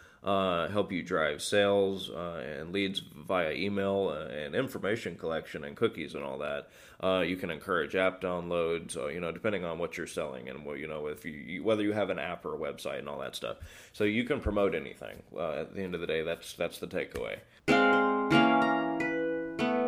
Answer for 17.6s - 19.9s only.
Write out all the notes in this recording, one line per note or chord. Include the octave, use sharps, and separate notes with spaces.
G#3 C4 D5 F5
C5
E3 A#3 C#4 F5
A#5
B4
A3 B3